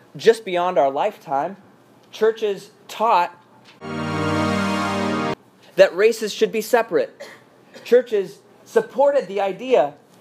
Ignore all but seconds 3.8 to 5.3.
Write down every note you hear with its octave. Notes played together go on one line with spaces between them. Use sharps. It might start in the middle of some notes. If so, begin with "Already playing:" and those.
Already playing: G2 D#3 G3 A#3 D#4 C#6 F6
C6 D#6
G#5 C6
C#3 G3 A#3 D#4 C#5 F5